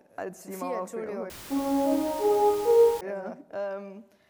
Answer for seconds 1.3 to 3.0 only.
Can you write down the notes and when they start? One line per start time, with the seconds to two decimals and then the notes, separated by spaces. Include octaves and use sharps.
1.51 C#4
1.86 D#4
2.20 G#4
2.66 A#4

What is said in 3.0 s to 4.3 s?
Ja. Ähm,